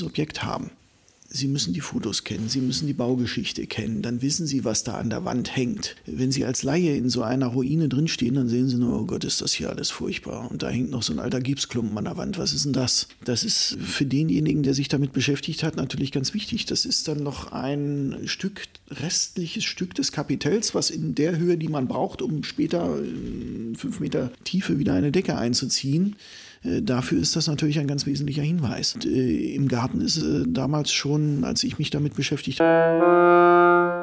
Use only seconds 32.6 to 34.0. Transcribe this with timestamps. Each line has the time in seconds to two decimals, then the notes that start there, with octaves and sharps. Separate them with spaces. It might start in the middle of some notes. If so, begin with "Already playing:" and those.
Already playing: E3
32.99 F3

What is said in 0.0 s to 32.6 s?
Objekt haben. Sie müssen die Fotos kennen, Sie müssen die Baugeschichte kennen, dann wissen Sie, was da an der Wand hängt. Wenn Sie als Laie in so einer Ruine drinstehen, dann sehen Sie nur, oh Gott, ist das hier alles furchtbar. Und da hängt noch so ein alter Gipsklumpen an der Wand. Was ist denn das? Das ist für denjenigen, der sich damit beschäftigt hat, natürlich ganz wichtig. Das ist dann noch ein Stück, restliches Stück des Kapitells, was in der Höhe, die man braucht, um später in fünf Meter Tiefe wieder eine Decke einzuziehen, äh, dafür ist das natürlich ein ganz wesentlicher Hinweis. Und, äh, Im Garten ist äh, damals schon, als ich mich damit beschäftigt